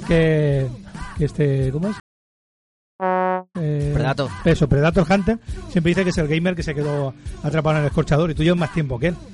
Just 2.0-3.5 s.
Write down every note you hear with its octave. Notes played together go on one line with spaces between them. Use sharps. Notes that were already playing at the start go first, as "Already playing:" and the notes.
F#3